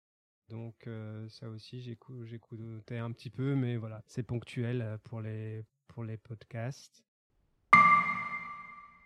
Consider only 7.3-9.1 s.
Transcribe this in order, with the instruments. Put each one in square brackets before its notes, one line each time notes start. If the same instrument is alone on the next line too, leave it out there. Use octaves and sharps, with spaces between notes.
[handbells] D6 C7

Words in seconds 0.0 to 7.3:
Donc euh, ça aussi j'écoutais un petit peu, mais voilà, c'est ponctuel euh, pour les podcasts.